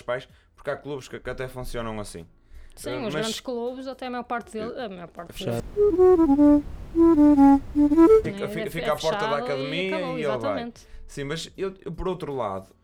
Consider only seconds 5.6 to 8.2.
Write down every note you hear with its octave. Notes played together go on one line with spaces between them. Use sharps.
G#4
E4
F#4
E4
C#4
D4
E4
D4
C#4
D4
D4
E4
A4